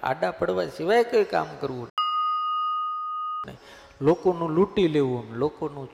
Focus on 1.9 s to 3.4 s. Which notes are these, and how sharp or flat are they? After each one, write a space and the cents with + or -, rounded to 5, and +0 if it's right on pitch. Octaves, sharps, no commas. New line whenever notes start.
D#6 -5